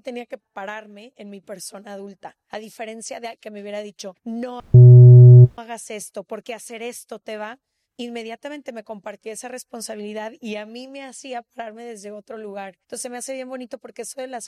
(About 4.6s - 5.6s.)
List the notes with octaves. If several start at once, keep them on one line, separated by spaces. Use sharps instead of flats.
B2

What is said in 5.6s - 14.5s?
hagas esto, porque hacer esto te va. inmediatamente me compartía esa responsabilidad y a mí me hacía pararme desde otro lugar. Entonces me hace bien bonito porque eso de las